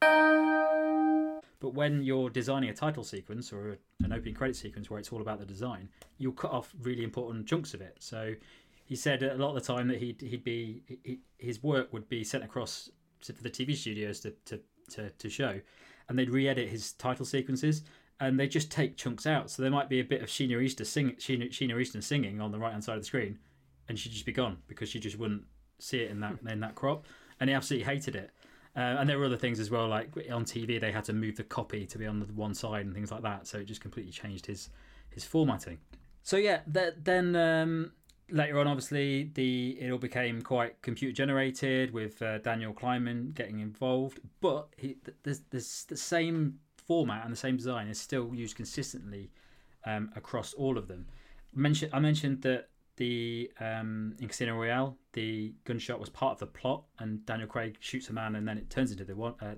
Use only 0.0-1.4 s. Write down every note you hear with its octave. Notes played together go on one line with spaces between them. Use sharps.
D#4 D#5 G5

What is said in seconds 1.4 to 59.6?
But when you're designing a title sequence or a, an opening credit sequence where it's all about the design, you'll cut off really important chunks of it. So he said a lot of the time that he'd he'd be he, his work would be sent across to, the TV studios to, to to to show, and they'd re-edit his title sequences. And they just take chunks out, so there might be a bit of Sheena Easton sing Sheena, Sheena Easton singing on the right hand side of the screen, and she'd just be gone because she just wouldn't see it in that in that crop. And he absolutely hated it. Uh, and there were other things as well, like on TV, they had to move the copy to be on the one side and things like that. So it just completely changed his his formatting. So yeah, th- then um, later on, obviously, the it all became quite computer generated with uh, Daniel Kleinman getting involved. But he, there's, there's the same format and the same design is still used consistently um, across all of them. Mention, I mentioned that the um, in Casino Royale, the gunshot was part of the plot, and Daniel Craig shoots a man, and then it turns into the one uh,